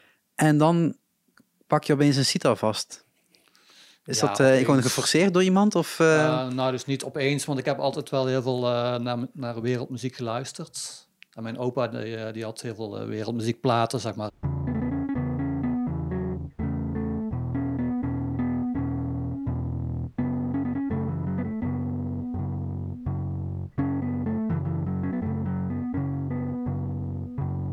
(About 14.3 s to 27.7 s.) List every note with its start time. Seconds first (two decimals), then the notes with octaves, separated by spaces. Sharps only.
14.43 E2 C#3
14.67 B3
14.75 A3
14.82 B3
14.91 C#4
15.09 C#4
15.15 E2 C#3 B3
15.39 C#4
15.63 B3
15.87 E2 C#3 E3
16.11 F#3
16.59 E2 C#3 A3
16.95 A3
17.31 E2 B2
17.55 C#4
17.79 B3
18.03 E2 B2 C#4
18.39 B3
18.74 E2 B2 C#4
19.47 E2 B2
20.18 F#2 C#3 B3
20.54 C#4
20.65 B3
20.75 C#4
20.90 F#2 C#3 A3
21.09 E3
21.27 F#3
21.38 B3
21.44 A3
21.62 F#2 C#3 B3
22.34 F#2 C#3
23.06 F#2 C#3
23.78 F#2 C#3 C#4
24.02 B3
24.26 A3
24.50 F#2 C#3 E3
24.65 E3
24.86 F#3
25.03 C#4
25.13 B3
25.22 F#2 C#3 A3
25.46 F#3
25.70 B3
25.94 F#2 C#3 C#4
26.30 B3
26.66 F#2 C#3
27.38 F#2 C#3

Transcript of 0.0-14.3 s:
En dan pak je opeens een sitar vast. Is dat uh, gewoon geforceerd door iemand? Of, uh... nou, dus niet opeens, want ik heb altijd wel heel veel naar, naar wereldmuziek geluisterd. En mijn opa die, die had heel veel wereldmuziekplaten, zeg maar.